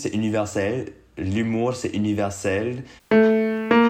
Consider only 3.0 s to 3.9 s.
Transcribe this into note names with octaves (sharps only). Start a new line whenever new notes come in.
A3
A#3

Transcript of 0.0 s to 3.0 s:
C'est universel. L'humour, c'est universel.